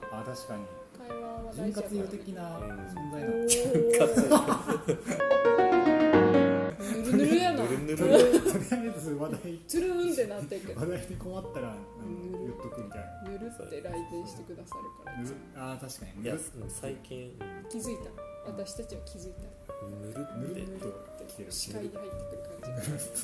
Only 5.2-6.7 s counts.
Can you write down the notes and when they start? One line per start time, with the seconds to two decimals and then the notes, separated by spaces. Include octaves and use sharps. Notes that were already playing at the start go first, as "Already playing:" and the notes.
Already playing: C#5
5.31 C#5
5.45 A#4
5.58 F#4
5.72 F4
5.86 D#4
6.00 D#4
6.13 G#2 F#3 A#3
6.34 C#4